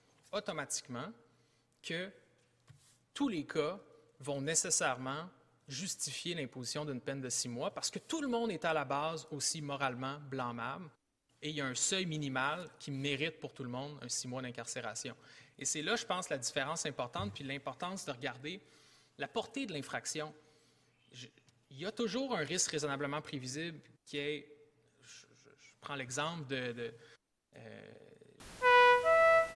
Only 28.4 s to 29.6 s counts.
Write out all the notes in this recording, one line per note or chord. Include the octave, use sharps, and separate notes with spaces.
B4
E5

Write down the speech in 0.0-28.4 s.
automatiquement que tous les cas vont nécessairement justifier l'imposition d'une peine de six mois parce que tout le monde est à la base aussi moralement blâmable et il y a un seuil minimal qui mérite pour tout le monde un six mois d'incarcération. Et c'est là, je pense, la différence importante, puis l'importance de regarder la portée de l'infraction. Il y a toujours un risque raisonnablement prévisible qui est, je, prends l'exemple de, euh,